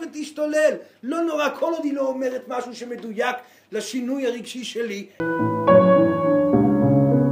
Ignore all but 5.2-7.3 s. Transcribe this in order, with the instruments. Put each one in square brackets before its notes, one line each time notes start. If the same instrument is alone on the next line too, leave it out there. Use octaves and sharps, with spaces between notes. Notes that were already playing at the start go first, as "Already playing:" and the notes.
Already playing: [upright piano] E3 [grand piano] B4
[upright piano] A2
[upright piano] F#2 [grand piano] C#5 C#6
[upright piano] E3
D4
C#2
C#3
B3